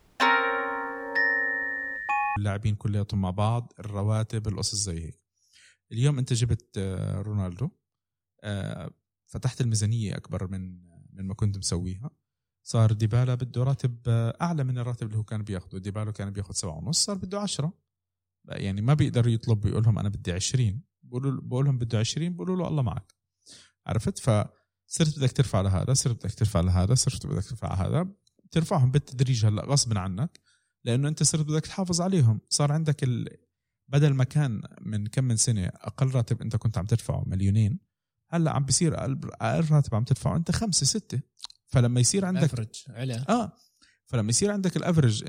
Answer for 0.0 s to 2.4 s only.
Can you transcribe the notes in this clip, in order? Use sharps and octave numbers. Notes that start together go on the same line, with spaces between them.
C4 C#4 A#4 A6
A6 A#6
G#5 C#6 D#7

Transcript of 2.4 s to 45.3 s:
اللاعبين كلياتهم مع بعض الرواتب القصص زي هيك. اليوم انت جبت آه، رونالدو. آه، فتحت الميزانية أكبر من من ما كنت مسويها. صار ديبالا بده راتب آه، أعلى من الراتب اللي هو كان بياخده. ديبالا كان بياخد سبعة ونص صار بده عشرة. يعني ما بيقدر يطلب بيقول لهم أنا بدي 20 بقولوا بقول لهم بده 20 بقولوا له الله معك. عرفت؟ فصرت بدك ترفع لهذا صرت بدك ترفع لهذا صرت بدك ترفع على هذا. ترفعهم بالتدريج هلأ غصبا عنك لأنه أنت صرت بدك تحافظ عليهم. صار عندك ال... بدل ما كان من كم من سنة أقل راتب أنت كنت عم تدفعه مليونين هلأ عم بيصير أقل راتب عم تدفعه أنت خمسة ستة فلما يصير عندك افرج على آه فلما يصير عندك الأفرج